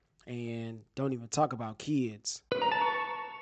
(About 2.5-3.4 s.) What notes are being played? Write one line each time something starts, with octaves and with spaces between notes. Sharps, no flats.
B4
A#5
A5
C#6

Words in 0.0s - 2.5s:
And don't even talk about kids.